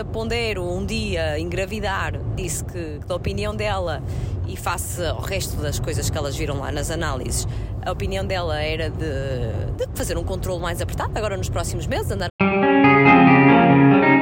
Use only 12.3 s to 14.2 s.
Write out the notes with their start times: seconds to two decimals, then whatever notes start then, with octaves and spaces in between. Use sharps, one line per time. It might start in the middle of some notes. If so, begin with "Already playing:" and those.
12.41 G3
12.63 C#4
12.84 C#3 G#4
13.05 F3 G#3 C4 G#4
13.27 C#3 G4
13.48 F3 A#3 C#4
13.70 C#3
13.91 G3 C#4
14.03 D#4